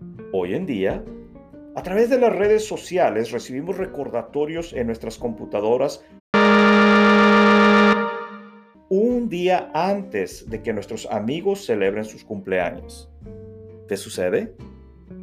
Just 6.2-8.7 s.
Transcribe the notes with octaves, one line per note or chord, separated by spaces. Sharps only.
G#3 A#4 D5